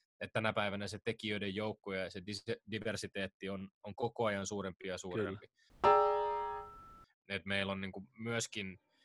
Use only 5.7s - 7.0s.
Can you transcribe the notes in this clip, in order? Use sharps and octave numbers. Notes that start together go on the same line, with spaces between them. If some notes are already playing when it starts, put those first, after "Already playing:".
G#4 D5 G5 A#5 E6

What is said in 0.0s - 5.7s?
että tänä päivänä se tekijöiden joukko ja se diversiteetti on, on koko ajan suurempi ja suurempi.